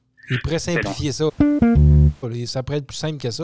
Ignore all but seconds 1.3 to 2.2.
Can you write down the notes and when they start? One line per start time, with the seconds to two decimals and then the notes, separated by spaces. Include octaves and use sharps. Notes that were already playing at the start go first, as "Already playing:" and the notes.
1.40 D4
1.62 A#3
1.75 D2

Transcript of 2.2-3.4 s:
là. Ça pourrait être plus simple que ça.